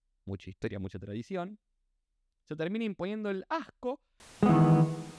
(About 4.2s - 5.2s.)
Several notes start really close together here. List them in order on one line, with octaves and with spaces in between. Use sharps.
G#3 B3 E3 D#3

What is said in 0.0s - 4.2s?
mucha historia, mucha tradición, se termina imponiendo el Asco,